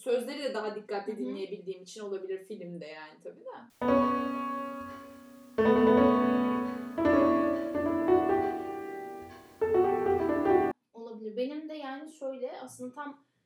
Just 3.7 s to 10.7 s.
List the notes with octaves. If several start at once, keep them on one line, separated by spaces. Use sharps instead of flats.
B3
C#4
A3
B3
A3
B3
C#4
E4
D4
C#4
D4
D4
E4
F#4
G4
A4
F#4
G4
G4
E4
D4
G4
F#4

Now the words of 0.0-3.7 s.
Sözleri de daha dikkatli Hı hı. dinleyebildiğim için olabilir filmde yani tabii de.